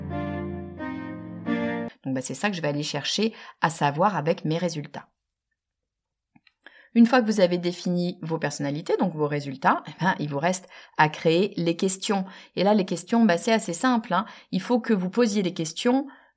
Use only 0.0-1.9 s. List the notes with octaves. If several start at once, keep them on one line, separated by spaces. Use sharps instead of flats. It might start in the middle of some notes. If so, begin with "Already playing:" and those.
Already playing: F2 D3 G3
D4 F4
A2 F3 C4 D#4
A#3 D4